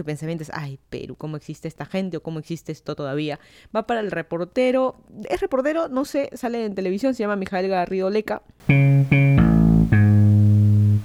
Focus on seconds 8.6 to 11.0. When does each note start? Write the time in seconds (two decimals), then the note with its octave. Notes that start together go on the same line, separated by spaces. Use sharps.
8.69 C#3
9.12 C#3
9.38 A1
9.92 G#2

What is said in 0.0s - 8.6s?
pensamiento es, ay Perú, ¿cómo existe esta gente o cómo existe esto todavía? Va para el reportero, es reportero, no sé, sale en televisión, se llama Mijael Garrido Leca